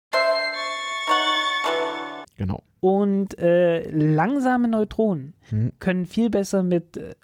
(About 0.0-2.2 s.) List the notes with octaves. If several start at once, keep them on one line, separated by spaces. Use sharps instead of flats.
D4 C5 E5 C7
C#6 A6
D#4 C#5 F#5
D3 E3 F#3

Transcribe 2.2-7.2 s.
Genau. Und äh, langsame Neutronen hm. können viel besser mit